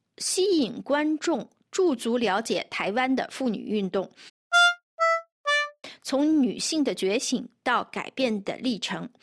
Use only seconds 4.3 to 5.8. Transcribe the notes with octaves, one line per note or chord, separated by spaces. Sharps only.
F5
E5
D5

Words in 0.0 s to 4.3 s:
吸引观众驻足了解台湾的妇女运动，